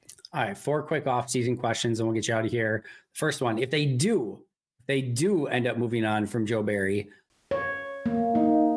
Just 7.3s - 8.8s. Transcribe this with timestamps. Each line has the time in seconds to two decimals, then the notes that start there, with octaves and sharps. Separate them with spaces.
7.51 C#5
8.06 A#3
8.35 A#3 D#4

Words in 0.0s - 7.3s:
All right, four quick off-season questions, and we'll get you out of here. First one: If they do, if they do end up moving on from Joe Barry,